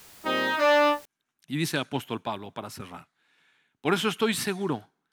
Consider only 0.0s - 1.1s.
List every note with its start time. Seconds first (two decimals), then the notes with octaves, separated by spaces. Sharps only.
0.25 A#2 G3 C4 D#4
0.59 D4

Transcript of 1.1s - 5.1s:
Y dice el apóstol Pablo para cerrar. Por eso estoy seguro